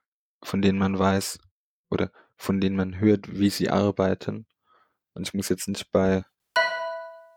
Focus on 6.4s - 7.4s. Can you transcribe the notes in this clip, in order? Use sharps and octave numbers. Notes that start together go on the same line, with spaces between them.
E5 B5 F#6